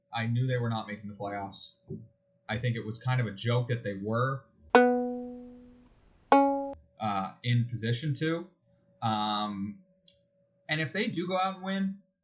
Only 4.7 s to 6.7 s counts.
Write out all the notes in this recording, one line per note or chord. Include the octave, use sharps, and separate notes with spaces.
B3
C#4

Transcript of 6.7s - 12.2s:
uh, in position to. Um, and if they do go out and win,